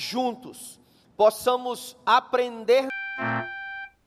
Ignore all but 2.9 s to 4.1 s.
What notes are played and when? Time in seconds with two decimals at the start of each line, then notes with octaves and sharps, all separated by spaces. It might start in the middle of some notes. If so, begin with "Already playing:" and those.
Already playing: G5
3.17 A#2 A3 C4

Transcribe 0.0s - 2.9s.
juntos possamos aprender